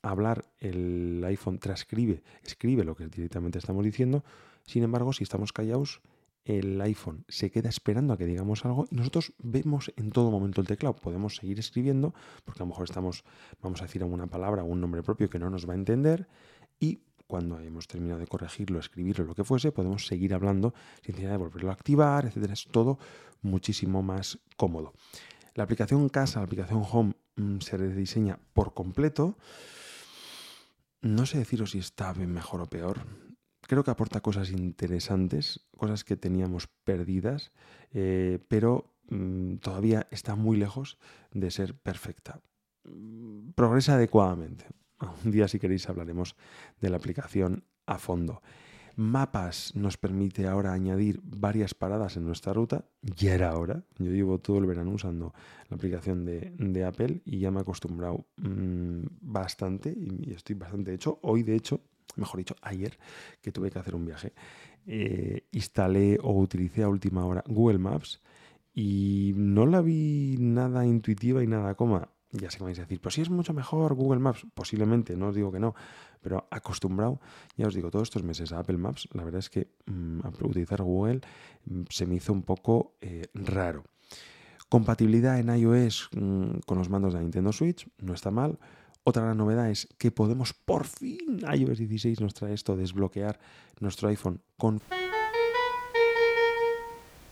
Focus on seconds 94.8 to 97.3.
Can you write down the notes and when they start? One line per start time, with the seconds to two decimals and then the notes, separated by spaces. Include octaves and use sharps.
94.91 F#4
95.12 A4
95.34 A#4
95.54 B4
95.95 A#4
96.16 A#4
96.36 A#4
96.57 A#4